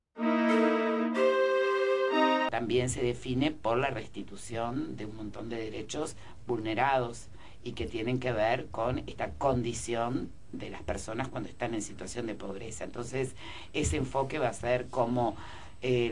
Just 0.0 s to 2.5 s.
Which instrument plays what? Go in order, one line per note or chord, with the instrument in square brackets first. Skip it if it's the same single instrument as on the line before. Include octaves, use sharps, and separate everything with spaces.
[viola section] A#3 D#4 E4
[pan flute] A4
[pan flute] G4 [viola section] C5
[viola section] C4 D#4 A#5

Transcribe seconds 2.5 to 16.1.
también se define por la restitución de un montón de derechos vulnerados y que tienen que ver con esta condición de las personas cuando están en situación de pobreza. Entonces, ese enfoque va a ser como eh,